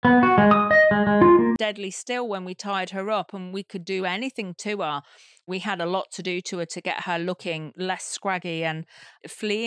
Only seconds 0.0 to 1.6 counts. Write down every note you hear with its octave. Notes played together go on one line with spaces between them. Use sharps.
B3
F#4
G#3
D#6
D#5
G#3
G#3
F4
A#3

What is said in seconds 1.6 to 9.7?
deadly still when we tied her up and we could do anything to her. We had a lot to do to her to get her looking less scraggy and flea